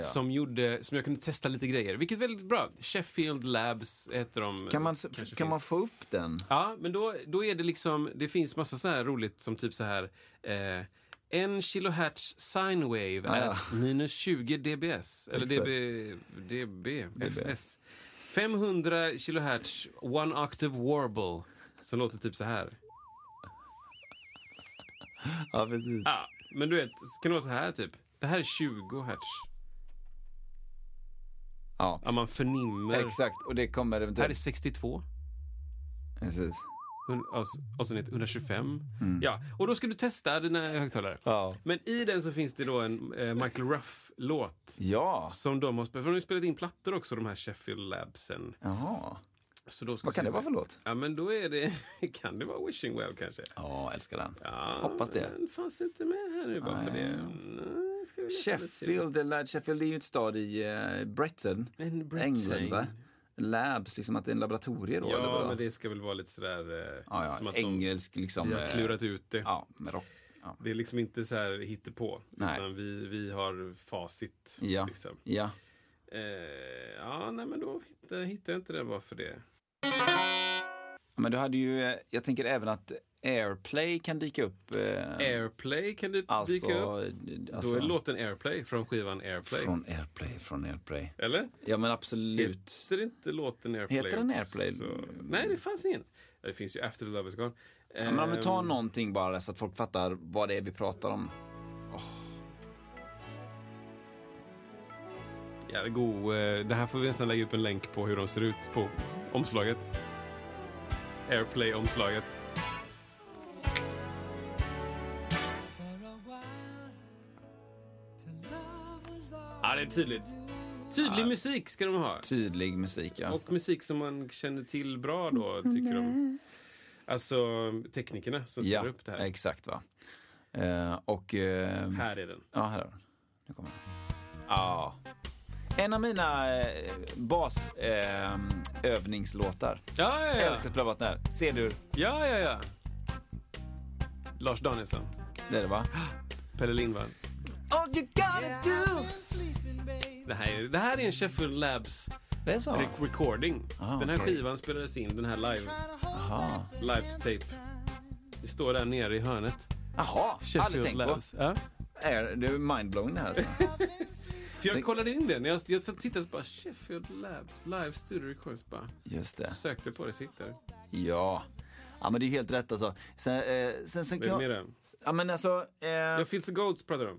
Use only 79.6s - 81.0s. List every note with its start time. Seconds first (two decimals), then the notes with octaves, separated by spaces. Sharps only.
79.83 C#4
79.91 C4
79.99 B3
80.07 F4
80.15 F#3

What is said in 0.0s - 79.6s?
Som, gjorde, som jag kunde testa lite grejer, vilket är väldigt bra. Sheffield Labs heter de. Kan man, kan finns. man få upp den? Ja, men då, då är det liksom, det finns massa så här roligt som typ så här eh, en kilohertz sine wave Ah, at minus 20 dBs. Eller Exakt. dB, dB, FS. 500 kilohertz one octave warble. Som låter typ så här. Ja, precis. Ja, men du vet, kan det vara så här typ? Det här är 20 hertz. Ja, Ja, man förnimmer. exakt. Och det kommer Det här är eventuellt... 62. Precis. Och sen ett 125. Ja, och då ska du testa dina högtalare. Ja. Men i den så finns det då en eh, Michael Ruff-låt. Ja. Som de har spelat, för de har ju spelat in plattor också, de här Sheffield Labsen. Jaha. Så då ska Vad kan det vara för låt? Ja, men då är det, kan det vara Wishing Well kanske? Ja, älskar den. Ja, Hoppas det. Den fanns inte med här nu bara för det. Nej, lite. Sheffield, eller Sheffield är ju ett stad i uh, Brighton, En Brighton. England va? Labs, liksom att det är en laboratorie då? Ja, men det ska väl vara lite sådär... Eh, ja, ja. som att Engelsk liksom. de, vi har eh, klurat ut det. Ja, med rock. Ja. Det är liksom inte så här hittepå. Nej. Utan vi, vi har facit. Ja. Liksom. ja. Eh, ja, nej men då hittar, hittar jag inte det bara för det.